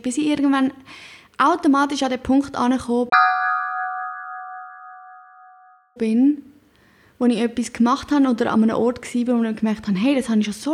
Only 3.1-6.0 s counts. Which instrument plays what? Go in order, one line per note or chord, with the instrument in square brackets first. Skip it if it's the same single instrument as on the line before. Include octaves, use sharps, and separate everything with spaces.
[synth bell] F#5 D6 D#6 F6 F#6 G#6